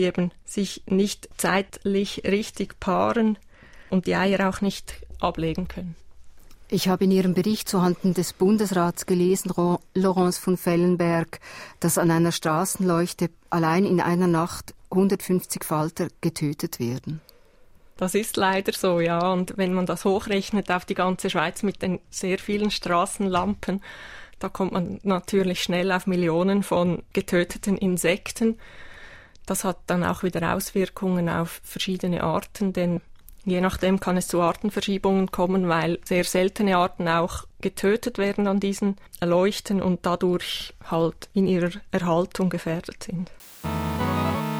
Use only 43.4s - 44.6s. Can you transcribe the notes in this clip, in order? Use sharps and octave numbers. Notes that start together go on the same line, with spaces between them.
E2 D#3 A3
F#2 D#3 G#3 B3 B4
C#5
D#5
E5
D#3 A3 C#5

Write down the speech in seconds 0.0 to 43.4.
eben sich nicht zeitlich richtig paaren, und die Eier auch nicht ablegen können. Ich habe in Ihrem Bericht zuhanden des Bundesrats gelesen, Laurence von Fellenberg, dass an einer Straßenleuchte allein in einer Nacht 150 Falter getötet werden. Das ist leider so, ja. Und wenn man das hochrechnet auf die ganze Schweiz mit den sehr vielen Straßenlampen, da kommt man natürlich schnell auf Millionen von getöteten Insekten. Das hat dann auch wieder Auswirkungen auf verschiedene Arten, denn Je nachdem kann es zu Artenverschiebungen kommen, weil sehr seltene Arten auch getötet werden an diesen Leuchten und dadurch halt in ihrer Erhaltung gefährdet sind.